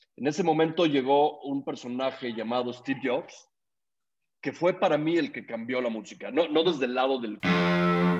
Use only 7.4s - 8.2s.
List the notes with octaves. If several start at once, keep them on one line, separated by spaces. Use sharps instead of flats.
F2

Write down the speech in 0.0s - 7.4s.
En ese momento llegó un personaje llamado Steve Jobs, que fue para mí el que cambió la música, no, no desde el lado del